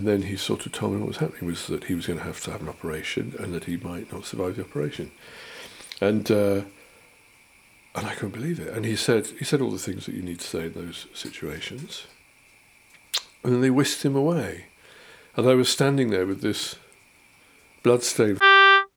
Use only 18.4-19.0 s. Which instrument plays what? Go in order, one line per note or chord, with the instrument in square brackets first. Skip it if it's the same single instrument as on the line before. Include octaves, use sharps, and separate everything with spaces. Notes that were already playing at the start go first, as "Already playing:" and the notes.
[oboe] G4